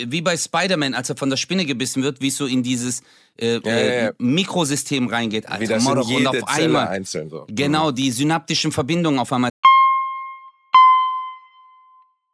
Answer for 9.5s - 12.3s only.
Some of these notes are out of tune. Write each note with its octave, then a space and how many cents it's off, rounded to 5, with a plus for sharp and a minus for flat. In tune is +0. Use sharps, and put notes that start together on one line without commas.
C6 +30
C6 -25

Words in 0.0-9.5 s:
wie- bei Spider-Man, als er von der Spinne gebissen wird, wie es so in dieses äh, ja, äh, ja. Mikrosystem reingeht. Alter, Wie das Mordor. und auf einmal, einzeln so. Mhm. Genau, die synaptischen Verbindungen auf einmal.